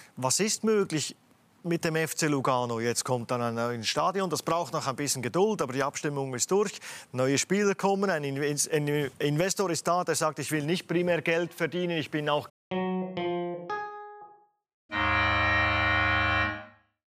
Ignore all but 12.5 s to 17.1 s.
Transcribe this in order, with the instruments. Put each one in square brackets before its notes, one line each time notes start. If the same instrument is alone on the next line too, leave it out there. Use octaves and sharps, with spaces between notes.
[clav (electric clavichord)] F#3
F3
G#4
[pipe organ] D#2 G#2 G#3 D#5 G5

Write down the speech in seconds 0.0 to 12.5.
Was ist möglich mit dem FC Lugano. Jetzt kommt dann ein neues Stadion. Das braucht noch ein bisschen Geduld, aber die Abstimmung ist durch. Neue Spieler kommen. Ein Investor ist da, der sagt, ich will nicht primär Geld verdienen, ich bin auch